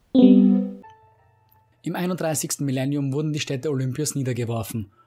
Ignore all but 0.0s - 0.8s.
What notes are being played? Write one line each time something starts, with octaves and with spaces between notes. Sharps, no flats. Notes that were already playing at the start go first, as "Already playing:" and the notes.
G3 B3 C4